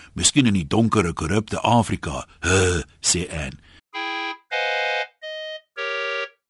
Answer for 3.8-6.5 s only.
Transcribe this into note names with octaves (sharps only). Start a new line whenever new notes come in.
E4 G#4 G5
B4 C5 D#5 F5 F#5 G#5
D#5
G4 A#4 C#5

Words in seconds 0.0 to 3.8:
Miskien in die donker korrupte Afrika, huh, sê en.